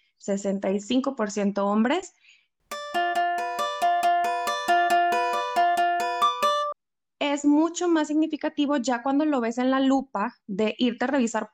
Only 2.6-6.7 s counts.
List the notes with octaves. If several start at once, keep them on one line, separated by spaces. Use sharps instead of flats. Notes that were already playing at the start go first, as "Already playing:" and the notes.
D5
F4
F4
B4
D5
F4
F4
B4
D5
F4
F4
B4
D5
F4
F4
B4
D6
D5